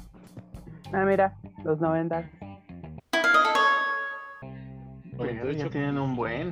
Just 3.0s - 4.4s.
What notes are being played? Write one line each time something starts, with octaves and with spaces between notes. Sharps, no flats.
E4
F5
D#5
A4
C#5